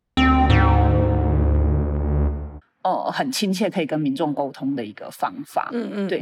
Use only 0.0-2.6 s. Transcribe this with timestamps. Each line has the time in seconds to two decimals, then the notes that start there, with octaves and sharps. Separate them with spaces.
0.17 D2 C4
0.50 G#2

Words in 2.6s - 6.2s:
呃，很亲切，可以跟民众沟通的一个方法。嗯嗯，对。